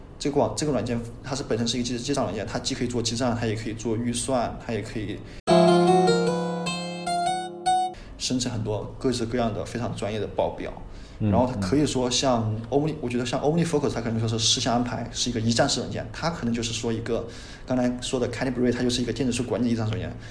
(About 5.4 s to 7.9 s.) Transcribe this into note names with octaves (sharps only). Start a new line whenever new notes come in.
G#2 F3 G#3 E4
F4
F#4
A#4
B4
C5
F5
F#5
F#5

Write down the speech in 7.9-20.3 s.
生成很多各式各样的非常专业的报表。然后它可以说像 Omni，我觉得像 OmniFocus，它可能说是事项安排是一个一站式软件，它可能就是说一个 刚才说的 Calibrate，它就是一个电子书管理的一站式软件。